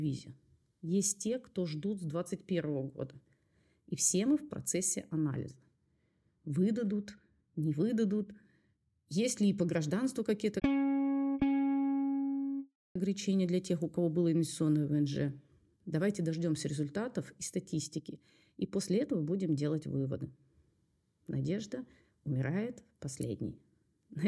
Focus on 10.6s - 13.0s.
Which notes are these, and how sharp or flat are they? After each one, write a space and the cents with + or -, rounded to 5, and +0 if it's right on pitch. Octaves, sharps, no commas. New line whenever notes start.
C#4 -10
C#4 -15